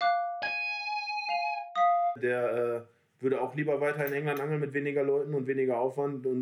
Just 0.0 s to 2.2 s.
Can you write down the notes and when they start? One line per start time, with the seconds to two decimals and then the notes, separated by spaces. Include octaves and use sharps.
0.01 F5 D6 F#6
0.43 G#5 G#6
1.29 F5 F7
1.76 F5 D#6 B6